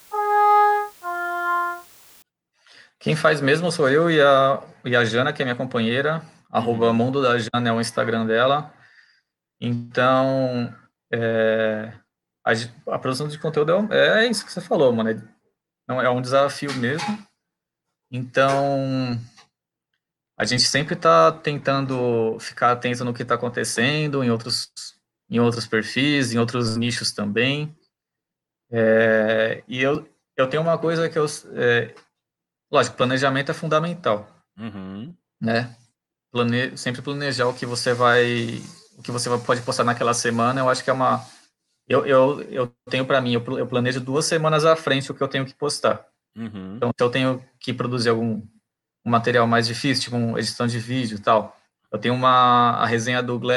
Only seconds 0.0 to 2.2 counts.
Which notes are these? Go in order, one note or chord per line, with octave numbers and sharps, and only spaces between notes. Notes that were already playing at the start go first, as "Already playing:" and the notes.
G#4
F4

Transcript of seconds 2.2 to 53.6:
Quem faz mesmo sou eu e a, e a Jana, que é minha companheira. Arroba uhum. Mundo da Jana é o Instagram dela. Então, é, a, a, produção de conteúdo é, é, isso que você falou, mano. É, não, é um desafio mesmo. Então, a gente sempre está tentando ficar atento no que está acontecendo em outros, em outros perfis, em outros nichos também. É, e eu, eu tenho uma coisa que eu, é, Lógico, planejamento é fundamental. Uhum. Né? Plane... Sempre planejar o que você vai. O que você pode postar naquela semana, eu acho que é uma. Eu, eu, eu tenho para mim, eu planejo duas semanas à frente o que eu tenho que postar. Uhum. Então, se eu tenho que produzir algum um material mais difícil, tipo uma edição de vídeo e tal, eu tenho uma a resenha do